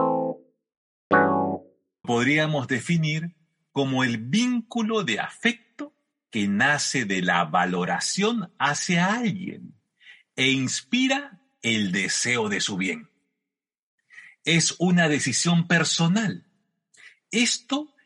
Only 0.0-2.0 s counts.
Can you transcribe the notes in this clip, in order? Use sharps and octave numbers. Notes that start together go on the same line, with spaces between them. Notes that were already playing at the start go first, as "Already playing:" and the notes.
Already playing: E3 A3 C4
G2 E3 A3 C#4 F#4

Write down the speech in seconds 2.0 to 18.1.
podríamos definir como el vínculo de afecto que nace de la valoración hacia alguien e inspira el deseo de su bien. Es una decisión personal. Esto